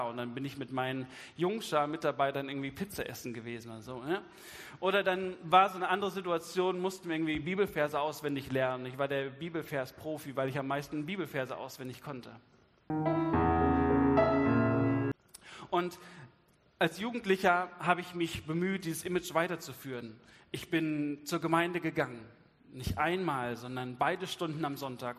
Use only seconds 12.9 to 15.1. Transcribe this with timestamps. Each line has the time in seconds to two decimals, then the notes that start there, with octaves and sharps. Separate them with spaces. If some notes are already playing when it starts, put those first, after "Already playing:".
Already playing: D#3
13.06 E4
13.33 E2
13.61 C#3
13.90 C#3
14.17 C#4 E5
14.45 A#2
14.74 C#3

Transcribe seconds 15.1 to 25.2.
Und als Jugendlicher habe ich mich bemüht, dieses Image weiterzuführen. Ich bin zur Gemeinde gegangen. Nicht einmal, sondern beide Stunden am Sonntag.